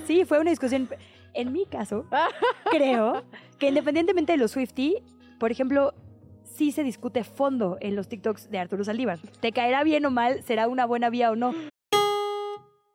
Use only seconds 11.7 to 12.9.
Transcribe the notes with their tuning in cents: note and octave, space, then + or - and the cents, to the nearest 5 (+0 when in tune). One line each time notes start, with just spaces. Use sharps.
G#4 -20